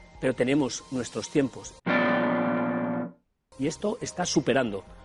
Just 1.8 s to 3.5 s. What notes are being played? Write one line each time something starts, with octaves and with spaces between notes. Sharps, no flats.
A#2 F3 A#3 B3 C#4 D5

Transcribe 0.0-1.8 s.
pero tenemos nuestros tiempos.